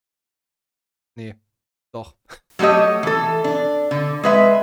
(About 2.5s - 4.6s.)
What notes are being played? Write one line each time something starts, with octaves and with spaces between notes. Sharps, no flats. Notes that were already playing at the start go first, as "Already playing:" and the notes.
F#3 G3 A3 G4 D#5
E3 A4
D4
D3
G#3 B4 E5